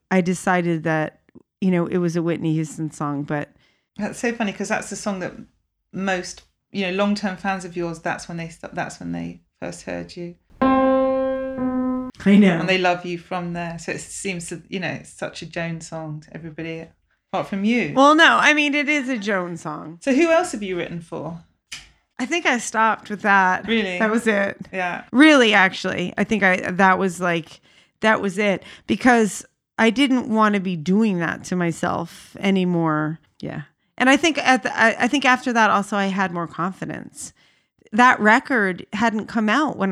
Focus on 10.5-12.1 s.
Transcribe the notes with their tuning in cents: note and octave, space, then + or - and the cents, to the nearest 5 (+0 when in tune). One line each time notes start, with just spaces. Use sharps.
C4 +15
C4 -45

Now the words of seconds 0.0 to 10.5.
I decided that you know, it was a Whitney Houston song, but that's so funny because that's the song that most you know long term fans of yours. That's when they that's when they first heard you.